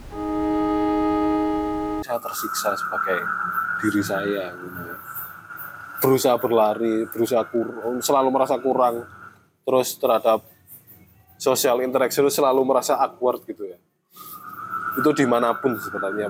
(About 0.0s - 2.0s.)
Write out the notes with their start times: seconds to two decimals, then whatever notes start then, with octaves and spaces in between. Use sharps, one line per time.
0.15 D#4 G#4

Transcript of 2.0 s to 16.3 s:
saya tersiksa sebagai diri saya gitu. berusaha berlari berusaha kur selalu merasa kurang terus terhadap social interaction itu selalu merasa awkward gitu ya itu di mana pun sebenarnya